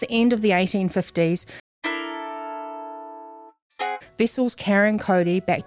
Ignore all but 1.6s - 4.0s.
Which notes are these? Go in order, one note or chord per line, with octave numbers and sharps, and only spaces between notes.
D4 E4 A4 A#4
C4 G#4 F#5